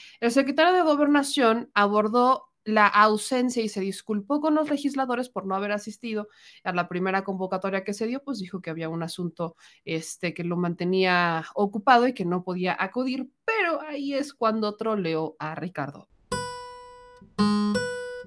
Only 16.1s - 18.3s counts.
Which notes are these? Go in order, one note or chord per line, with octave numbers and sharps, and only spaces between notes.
B4
G#3
B4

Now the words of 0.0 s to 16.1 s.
El secretario de Gobernación abordó la ausencia y se disculpó con los legisladores por no haber asistido a la primera convocatoria que se dio, pues dijo que había un asunto este, que lo mantenía ocupado y que no podía acudir, pero ahí es cuando troleó a Ricardo